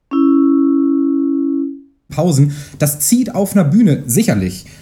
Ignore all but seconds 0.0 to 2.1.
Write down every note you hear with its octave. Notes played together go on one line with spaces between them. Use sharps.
C#4 E4